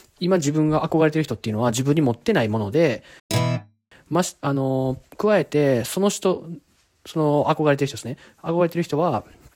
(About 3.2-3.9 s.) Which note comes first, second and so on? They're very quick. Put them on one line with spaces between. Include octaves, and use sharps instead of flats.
E4 B2 E3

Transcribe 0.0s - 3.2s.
今自分が憧れてる人っていうのは自分に持ってないもので、